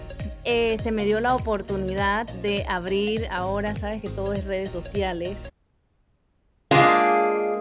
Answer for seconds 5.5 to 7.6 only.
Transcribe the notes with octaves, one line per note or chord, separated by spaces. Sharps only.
G#3 A#3 D4 F4 G#4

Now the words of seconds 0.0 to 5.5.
eh, se me dio la oportunidad de abrir, ahora sabes que todo es redes sociales,